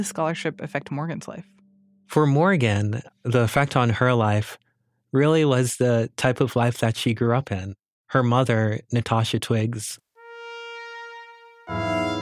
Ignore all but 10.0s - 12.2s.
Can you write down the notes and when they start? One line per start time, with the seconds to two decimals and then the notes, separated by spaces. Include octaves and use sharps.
10.18 A#4
11.68 E2 G#2 F#3 E4 F5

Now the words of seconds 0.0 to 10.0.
scholarship affect Morgan's life? For Morgan, the effect on her life really was the type of life that she grew up in. Her mother, Natasha Twiggs,